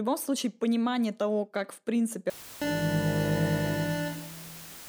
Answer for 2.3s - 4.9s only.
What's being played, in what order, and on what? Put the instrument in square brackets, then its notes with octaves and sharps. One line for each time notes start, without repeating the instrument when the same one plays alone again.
[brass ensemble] G#1 [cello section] E3 [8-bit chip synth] D4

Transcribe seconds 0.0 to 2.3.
любом случае понимание того, как в принципе